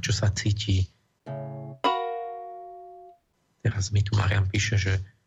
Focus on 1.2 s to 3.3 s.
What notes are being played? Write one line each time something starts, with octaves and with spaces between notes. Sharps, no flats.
A2 C#3
F#4 A#4 F5 B5